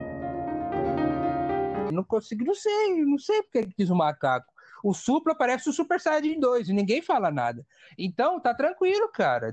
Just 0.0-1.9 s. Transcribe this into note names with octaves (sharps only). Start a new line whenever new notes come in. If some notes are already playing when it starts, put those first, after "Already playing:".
Already playing: F1 D#2 C#3 F3 D#5
F4
F4
D#4
F4
F1 D#2 C#3 F3 G4
F4
D#4
F4
F4
G4
G3 G#4